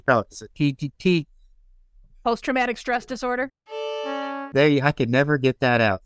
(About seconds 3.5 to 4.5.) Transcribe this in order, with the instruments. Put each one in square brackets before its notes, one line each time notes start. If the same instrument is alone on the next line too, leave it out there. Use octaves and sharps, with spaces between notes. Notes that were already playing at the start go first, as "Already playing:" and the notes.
[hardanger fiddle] A4 D5
[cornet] C#4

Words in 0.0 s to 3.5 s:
call it? It's a TTT. Post traumatic stress disorder?